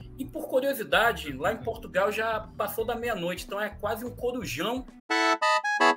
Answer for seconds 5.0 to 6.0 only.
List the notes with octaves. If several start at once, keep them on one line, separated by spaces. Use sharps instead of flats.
E4 A4 E5 F#5 A5
D#5 A5 B5
G#5
B3 E4 G#4 C#5 A5 B5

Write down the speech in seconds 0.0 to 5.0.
E por curiosidade, lá em Portugal já passou da meia-noite, então é quase um corujão